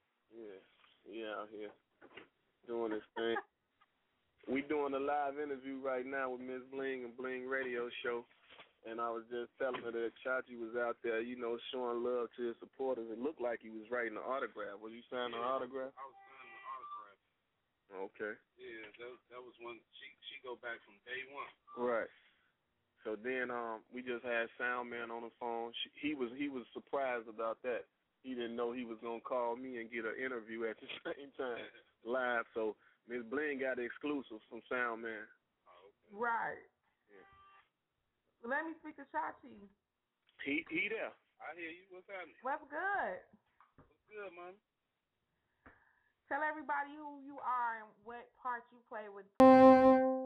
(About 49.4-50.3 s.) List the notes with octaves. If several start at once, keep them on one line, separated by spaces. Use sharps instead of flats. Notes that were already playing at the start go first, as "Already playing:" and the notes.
Already playing: C4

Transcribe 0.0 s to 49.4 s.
yeah, he out here doing his thing. We doing a live interview right now with Miss Bling and Bling Radio Show, and I was just telling her that Chachi was out there, you know, showing love to his supporters. It looked like he was writing an autograph. Was you signing an autograph? I was signing the autograph. Okay. Yeah, that that was one. She she go back from day one. Right. So then um we just had Soundman on the phone. She, he was he was surprised about that. He didn't know he was gonna call me and get an interview at the same time live. So Miss Bling got the exclusive from Soundman. Okay. Right. Let me speak to Chachi. He he there. I hear you. What's happening? What's good? What's good, man? Tell everybody who you are and what part you play with